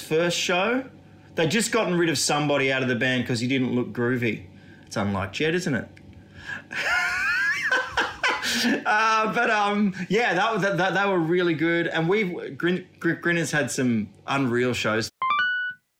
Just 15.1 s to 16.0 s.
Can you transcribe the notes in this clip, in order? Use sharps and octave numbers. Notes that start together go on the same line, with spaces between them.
C6
D6
F#6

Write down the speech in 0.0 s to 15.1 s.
first show. They'd just gotten rid of somebody out of the band because he didn't look groovy. It's unlike Jet, isn't it? uh, but um, yeah, that, that, that they were really good, and we Grin, Grinners had some unreal shows